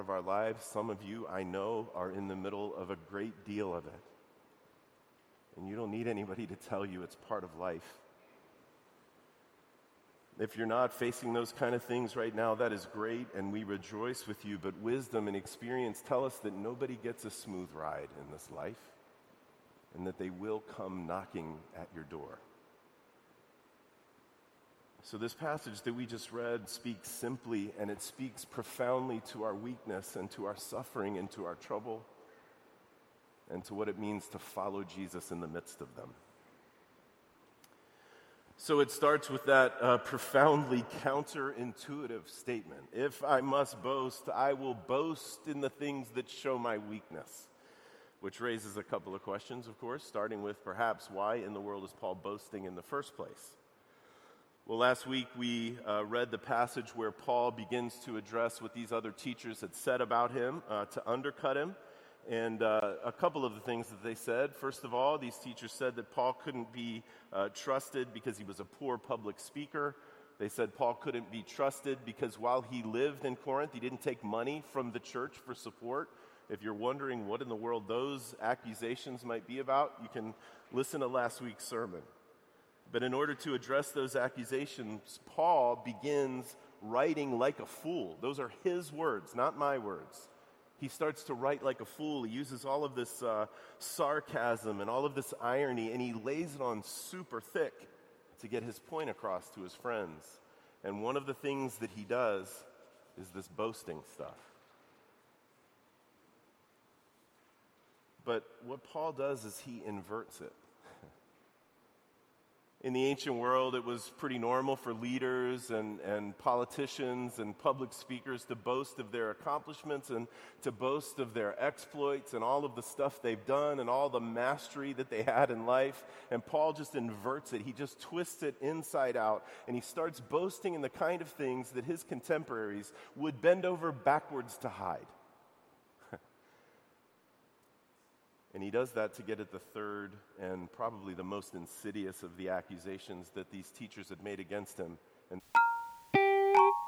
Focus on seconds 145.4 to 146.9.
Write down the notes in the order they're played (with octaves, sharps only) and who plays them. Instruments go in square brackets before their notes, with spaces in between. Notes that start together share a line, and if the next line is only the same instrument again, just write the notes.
[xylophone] A#5 F6
[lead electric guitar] G4
[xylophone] G#5 A#5 C#6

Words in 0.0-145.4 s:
of our lives. Some of you, I know, are in the middle of a great deal of it. And you don't need anybody to tell you it's part of life. If you're not facing those kind of things right now, that is great, and we rejoice with you. But wisdom and experience tell us that nobody gets a smooth ride in this life, and that they will come knocking at your door. So, this passage that we just read speaks simply and it speaks profoundly to our weakness and to our suffering and to our trouble and to what it means to follow Jesus in the midst of them. So it starts with that uh, profoundly counterintuitive statement If I must boast, I will boast in the things that show my weakness. Which raises a couple of questions, of course, starting with perhaps why in the world is Paul boasting in the first place? Well, last week we uh, read the passage where Paul begins to address what these other teachers had said about him uh, to undercut him. And uh, a couple of the things that they said. First of all, these teachers said that Paul couldn't be uh, trusted because he was a poor public speaker. They said Paul couldn't be trusted because while he lived in Corinth, he didn't take money from the church for support. If you're wondering what in the world those accusations might be about, you can listen to last week's sermon. But in order to address those accusations, Paul begins writing like a fool. Those are his words, not my words. He starts to write like a fool. He uses all of this uh, sarcasm and all of this irony, and he lays it on super thick to get his point across to his friends. And one of the things that he does is this boasting stuff. But what Paul does is he inverts it. In the ancient world, it was pretty normal for leaders and, and politicians and public speakers to boast of their accomplishments and to boast of their exploits and all of the stuff they've done and all the mastery that they had in life. And Paul just inverts it. He just twists it inside out and he starts boasting in the kind of things that his contemporaries would bend over backwards to hide. And he does that to get at the third and probably the most insidious of the accusations that these teachers had made against him, and